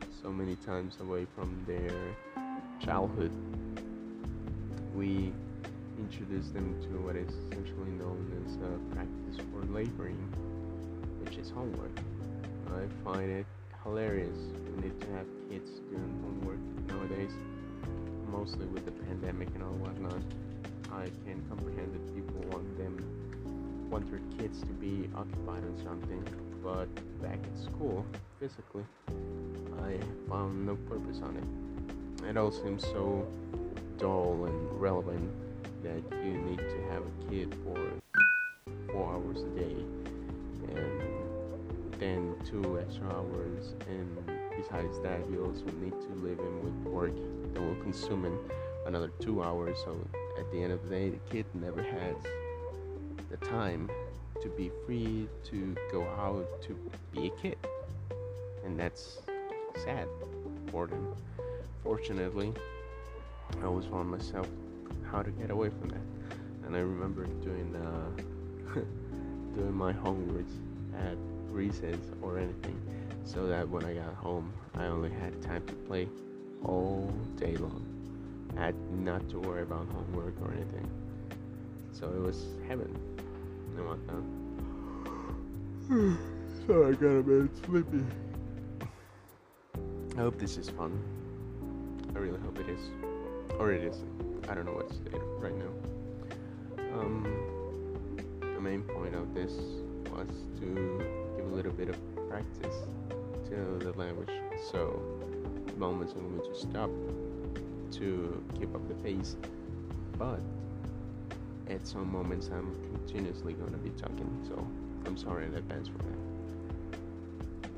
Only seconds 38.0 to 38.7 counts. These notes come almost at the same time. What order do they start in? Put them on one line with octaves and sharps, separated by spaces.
G6 F#6 D#7